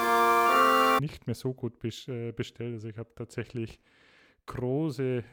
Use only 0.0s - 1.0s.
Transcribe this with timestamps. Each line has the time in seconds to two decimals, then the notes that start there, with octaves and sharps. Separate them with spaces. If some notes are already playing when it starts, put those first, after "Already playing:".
Already playing: A#3 F4 D6
0.46 A3 C4 G4 F6
0.81 D6